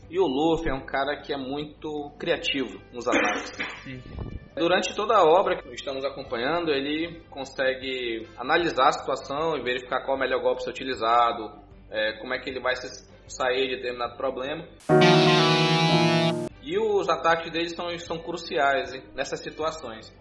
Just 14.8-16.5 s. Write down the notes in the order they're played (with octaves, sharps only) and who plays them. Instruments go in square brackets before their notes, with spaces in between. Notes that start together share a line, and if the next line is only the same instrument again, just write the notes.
[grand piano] D#3 F#3 A#3 D#4 F#4
[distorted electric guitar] F3
E3
F3
E3
[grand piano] A#2 F3 A#3 D#4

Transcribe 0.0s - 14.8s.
E o Luffy é um cara que é muito criativo nos ataques. Sim. Durante toda a obra que estamos acompanhando, ele consegue analisar a situação e verificar qual é o melhor golpe a ser utilizado, é, como é que ele vai se sair de determinado problema.